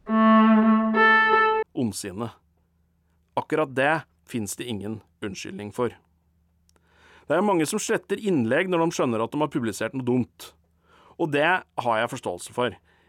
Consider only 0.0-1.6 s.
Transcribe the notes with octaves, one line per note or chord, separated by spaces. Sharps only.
A3
A4